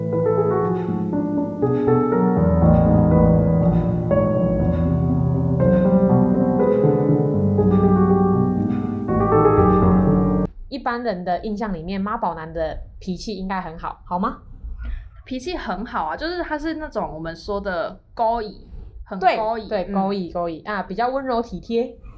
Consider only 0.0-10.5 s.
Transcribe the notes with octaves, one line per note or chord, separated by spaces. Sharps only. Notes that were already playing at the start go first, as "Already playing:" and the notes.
Already playing: A2 E3 B4
E3 B4
A4
A3 G#4
F#4
F3
G#2
D4
D4
B2 G#4
B2 A4
F#3 A#4
E2
A1
G#2
A1 B4
A1
A#1
A#1
G#2 C#5
A#1
E2
C3
C3
C3
B1 C5
G3
B2
C4
G#3 B4
D3
D3
G2
B1 G#4
G4
B1 G4
F#4
G3 G4
B2
G#2
G#2
A1 F#4
G4
D#3 A4
G#4
F#1 G4
F#2
D3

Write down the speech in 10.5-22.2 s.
一般人的印象里面，妈宝男的脾气应该很好，好吗？脾气很好啊，就是他是那种我们说的高乙，很高乙，对高乙高乙啊，比较温柔体贴。